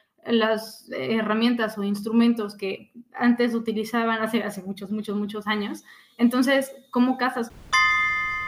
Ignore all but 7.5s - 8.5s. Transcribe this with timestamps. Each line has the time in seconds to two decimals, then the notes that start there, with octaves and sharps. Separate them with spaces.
7.73 C6 D#6 A6 C7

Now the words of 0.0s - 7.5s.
las herramientas o instrumentos que antes utilizaban hace, hace muchos, muchos, muchos años, entonces, ¿cómo cazas?